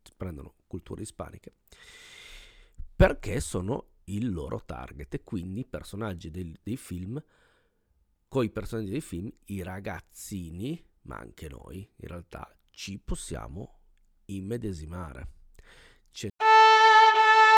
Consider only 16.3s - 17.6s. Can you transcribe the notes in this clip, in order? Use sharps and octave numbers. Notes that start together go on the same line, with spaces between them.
A4
A4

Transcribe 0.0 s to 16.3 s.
prendono culture ispaniche, perché sono il loro target. E quindi i personaggi dei, dei film, con i personaggi dei film, i ragazzini, ma anche noi, in realtà ci possiamo immedesimare. Ce